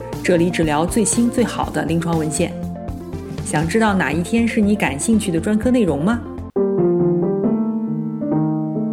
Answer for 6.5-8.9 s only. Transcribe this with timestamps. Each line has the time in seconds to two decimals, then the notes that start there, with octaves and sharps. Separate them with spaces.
6.56 G3 A#3 G4
6.78 F3 F4
7.00 D#3 F3 F4
7.22 G3 G4
7.43 A3 A#3 A4
7.87 D#3
8.21 D4
8.31 D#3 A3 D#4
8.75 A3